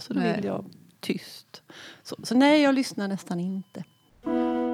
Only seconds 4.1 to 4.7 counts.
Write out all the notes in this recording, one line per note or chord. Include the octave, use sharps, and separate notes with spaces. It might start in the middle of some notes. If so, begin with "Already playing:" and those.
B3 E4